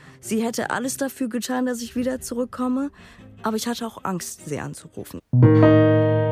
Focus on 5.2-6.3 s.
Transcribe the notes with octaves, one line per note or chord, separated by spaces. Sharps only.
B2
A2 D#3
D#4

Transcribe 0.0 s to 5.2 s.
Sie hätte alles dafür getan, dass ich wieder zurückkomme. Aber ich hatte auch Angst, sie anzurufen.